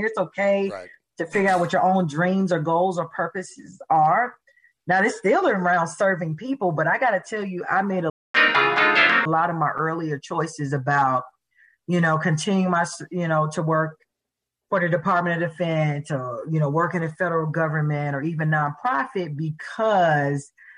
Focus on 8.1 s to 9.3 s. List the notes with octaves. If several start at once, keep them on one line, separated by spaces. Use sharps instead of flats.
A#3 C4 D4 D#4 A#4 B4
C#3 E3 F4 G#4
D3 G#3 D#4 F4 A4
B3 D4 E4 F4 C5 C#5
F#3 A#3 C4 C#4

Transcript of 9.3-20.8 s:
lot of my earlier choices about, you know, continuing my, you know, to work for the Department of Defense or, you know, work in the federal government or even nonprofit because